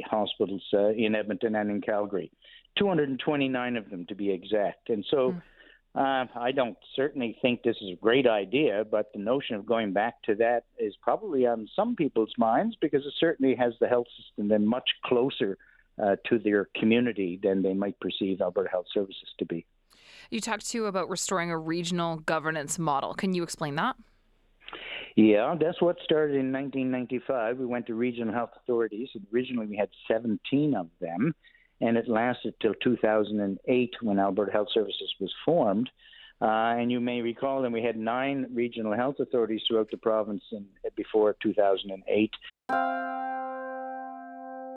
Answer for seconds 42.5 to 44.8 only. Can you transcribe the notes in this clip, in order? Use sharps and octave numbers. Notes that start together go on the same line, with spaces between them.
C4 F5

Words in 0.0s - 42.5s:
hospitals uh, in Edmonton and in Calgary. 229 of them to be exact. And so. Mm uh, I don't certainly think this is a great idea, but the notion of going back to that is probably on some people's minds because it certainly has the health system then much closer uh, to their community than they might perceive Alberta Health Services to be. You talked too about restoring a regional governance model. Can you explain that? Yeah, that's what started in 1995. We went to regional health authorities. Originally, we had 17 of them and it lasted till 2008 when Alberta Health Services was formed. Uh, and you may recall that we had nine regional health authorities throughout the province in, before 2008